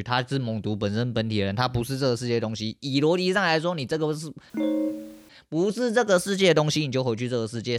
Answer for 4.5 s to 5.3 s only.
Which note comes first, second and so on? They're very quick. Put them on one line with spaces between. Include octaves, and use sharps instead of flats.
A3 D#4 C#5 C5